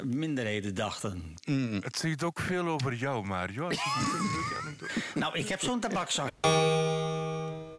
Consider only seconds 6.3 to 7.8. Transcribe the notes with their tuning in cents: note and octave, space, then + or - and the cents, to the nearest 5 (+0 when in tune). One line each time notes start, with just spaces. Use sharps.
D#3 +40 G4 +40 C#6 +30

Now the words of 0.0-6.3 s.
minderheden dachten. Het zegt ook veel over jou, Mario. Een Nou, ik heb zo'n tabakzak.